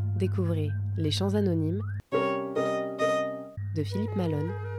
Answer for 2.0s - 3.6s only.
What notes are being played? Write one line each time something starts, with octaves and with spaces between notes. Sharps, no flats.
C3 G3 C#4 G4 A#4 C#5
C3 G3 C#4 G4 A#4 D#5
C3 G3 C#4 G4 A#4 D#5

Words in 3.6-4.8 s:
de Philippe Malone,